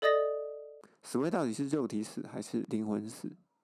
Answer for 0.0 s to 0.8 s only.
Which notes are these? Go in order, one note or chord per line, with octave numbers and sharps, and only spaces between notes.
A4 D5 D#5 D#6 A6 A#6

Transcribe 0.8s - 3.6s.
死位到底是肉体死还是灵魂死？